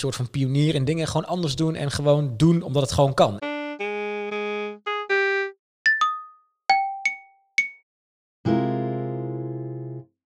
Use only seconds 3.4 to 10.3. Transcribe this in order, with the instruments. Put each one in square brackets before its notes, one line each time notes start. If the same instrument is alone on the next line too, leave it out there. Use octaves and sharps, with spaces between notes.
[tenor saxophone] D4
G#3
G#3
G#4
G4
[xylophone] A6
D#6
G5
C#7
C#7
[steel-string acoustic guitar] C3 G#3 E4 F4 A#4